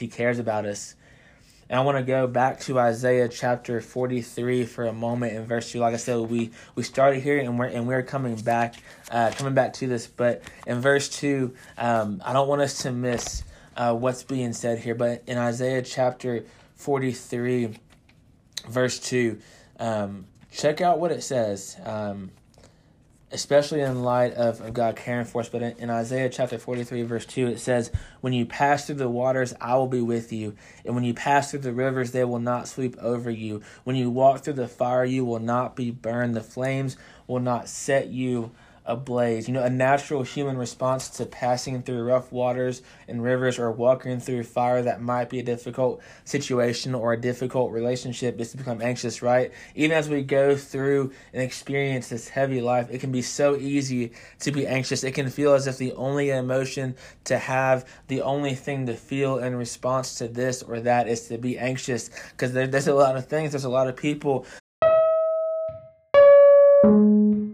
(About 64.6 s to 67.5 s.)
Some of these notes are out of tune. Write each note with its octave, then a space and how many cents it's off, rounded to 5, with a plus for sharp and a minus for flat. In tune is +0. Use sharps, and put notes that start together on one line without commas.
E5 -40
C#5 +40
G#3 +20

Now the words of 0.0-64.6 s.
He cares about us. And I want to go back to Isaiah chapter 43 for a moment in verse 2. Like I said, we, we started here and we're, and we're coming back, uh, coming back to this. But in verse 2, um, I don't want us to miss uh, what's being said here. But in Isaiah chapter 43, verse 2, um, check out what it says, um, especially in light of, of God caring for us. But in, in Isaiah chapter 43, verse 2, it says, When you pass through the waters, I will be with you. And when you pass through the rivers, they will not sweep over you. When you walk through the fire, you will not be burned. The flames will not set you ablaze. You know, a natural human response to passing through rough waters and rivers or walking through fire that might be a difficult situation or a difficult relationship is to become anxious, right? Even as we go through and experience this heavy life, it can be so easy to be anxious. It can feel as if the only emotion to have, the only thing to feel in response to this or that is to be anxious because there, there's a lot of things, there's a lot of people